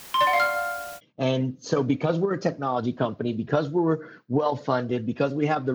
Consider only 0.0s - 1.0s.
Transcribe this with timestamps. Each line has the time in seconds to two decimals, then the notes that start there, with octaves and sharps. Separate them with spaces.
0.14 C6
0.21 D5
0.27 F#5
0.33 F5
0.40 F6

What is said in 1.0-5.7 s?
And so, because we're a technology company, because we're well funded, because we have the